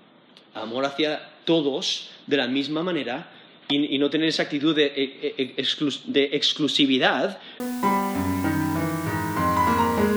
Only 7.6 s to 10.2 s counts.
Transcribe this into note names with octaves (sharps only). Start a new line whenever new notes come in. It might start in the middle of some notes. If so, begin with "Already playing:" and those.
Already playing: B3
G3 B5
F#2
D#3
E3
G#2
F2 C6
B5
A#3
A#5
G#3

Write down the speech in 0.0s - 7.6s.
amor hacia todos de la misma manera y, no tener esa actitud de, e, e, de exclusividad,